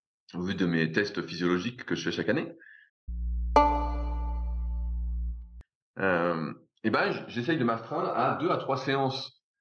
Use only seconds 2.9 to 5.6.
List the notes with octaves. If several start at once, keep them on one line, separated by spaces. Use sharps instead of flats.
A#1
D4